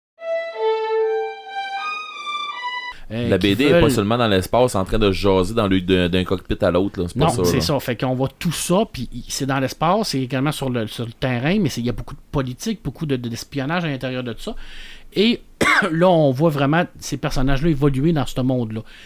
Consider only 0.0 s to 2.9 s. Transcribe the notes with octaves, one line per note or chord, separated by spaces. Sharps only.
E5
A4
G5
G5
D#6
D6
B5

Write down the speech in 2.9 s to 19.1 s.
euh, La BD est veulent- pas seulement dans l'espace en train de jaser dans d'un cockpit à l'autre. Non, c'est ça. Fait qu'on voit tout ça, puis c'est dans l'espace, c'est également sur le, sur le terrain, mais il y a beaucoup de politique, beaucoup de- de- d'espionnage à l'intérieur de ça. Et là, on voit vraiment ces personnages-là évoluer dans ce monde-là.